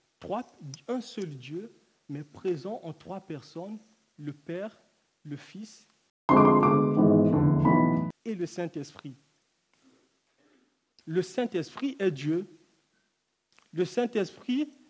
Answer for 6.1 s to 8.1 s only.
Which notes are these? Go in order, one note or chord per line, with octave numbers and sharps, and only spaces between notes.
D2 D3 F3 G#3 C4 C6
D6
C6
D2 D3 G#3 B3 D6
G#1 G#2 E3 G#3 B3
F1 E2 D3 A3
B1 A2 E3 B3 B5